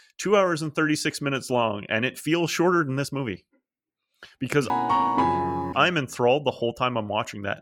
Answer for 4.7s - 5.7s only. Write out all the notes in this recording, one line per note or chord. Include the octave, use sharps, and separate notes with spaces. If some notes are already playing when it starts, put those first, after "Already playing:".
Already playing: B2 A#3 C#4 F#5 G#5 A#5 B5
A#5 C#6
F#2 C#3 F3 G#5 B5